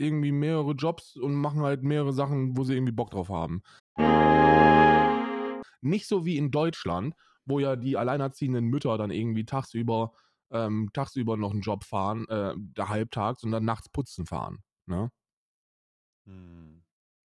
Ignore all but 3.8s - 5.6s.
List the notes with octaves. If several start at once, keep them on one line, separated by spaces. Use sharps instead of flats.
D#2 A#3 C4 G#4 G#5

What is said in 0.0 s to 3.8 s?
irgendwie mehrere Jobs und machen halt mehrere Sachen, wo sie irgendwie Bock drauf haben.